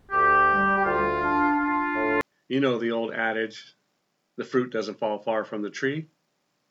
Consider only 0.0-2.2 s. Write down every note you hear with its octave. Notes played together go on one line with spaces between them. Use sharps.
D2 G4
G3
G4
D2 F4
D4
D4 F4
A2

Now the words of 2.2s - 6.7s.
you know the old adage, the fruit doesn't fall far from the tree,